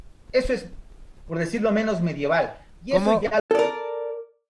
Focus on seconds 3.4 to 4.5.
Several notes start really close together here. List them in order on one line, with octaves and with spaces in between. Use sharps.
A4 D5 A#4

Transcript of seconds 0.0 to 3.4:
Eso es, por decirlo menos, medieval. Y eso ya